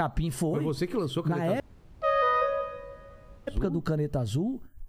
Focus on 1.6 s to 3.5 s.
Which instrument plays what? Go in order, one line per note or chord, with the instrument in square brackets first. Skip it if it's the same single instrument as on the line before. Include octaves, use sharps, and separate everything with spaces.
[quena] C#5 [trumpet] D#5
[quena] B4
C#5